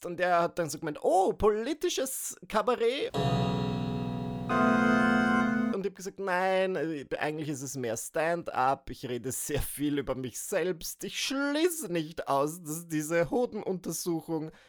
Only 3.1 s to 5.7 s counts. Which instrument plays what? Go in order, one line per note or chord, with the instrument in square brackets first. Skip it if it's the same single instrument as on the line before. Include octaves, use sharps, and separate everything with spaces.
[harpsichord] B1 E2 C#3
[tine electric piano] A3 B3 D#6 [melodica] F4 C5 F#5